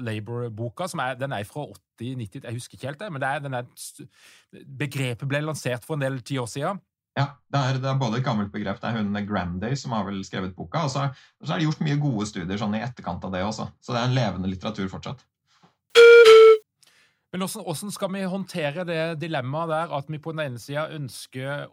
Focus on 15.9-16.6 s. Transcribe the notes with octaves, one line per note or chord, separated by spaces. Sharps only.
A#4
A4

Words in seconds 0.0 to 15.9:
Labour-boka. som er, Den er fra 80-90, jeg husker ikke helt det, men det er, er, begrepet ble lansert for en del ti år siden. Ja, det er, det er, både et gammelt begrep. Det er hun Granday som har vel skrevet boka. Og så, så er det gjort mye gode studier sånn i etterkant av det også. Så det er en levende litteratur fortsatt.